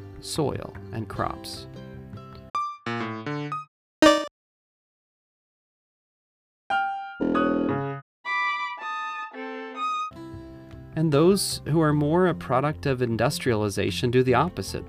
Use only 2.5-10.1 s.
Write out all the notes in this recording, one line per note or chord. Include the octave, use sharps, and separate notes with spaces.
D6
A#2
A2
D3
D#6
D#4 D5
G5 F6
E1
C#5 D#6 F#6
C#3
B5 D6
A5 D#6
C4 A4
D#6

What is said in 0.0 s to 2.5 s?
soil, and crops.